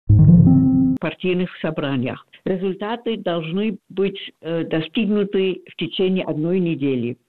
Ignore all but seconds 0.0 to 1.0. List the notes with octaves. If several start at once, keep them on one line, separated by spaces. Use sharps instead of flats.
G#2
D#3
F3
C#3
C4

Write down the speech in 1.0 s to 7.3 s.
партийных собраниях. Результаты должны быть э, достигнуты в течение одной недели.